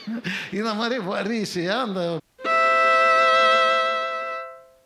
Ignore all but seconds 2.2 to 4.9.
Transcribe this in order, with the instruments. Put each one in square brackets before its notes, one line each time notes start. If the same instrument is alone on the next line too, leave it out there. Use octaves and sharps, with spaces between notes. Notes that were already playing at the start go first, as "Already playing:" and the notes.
[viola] C5 E5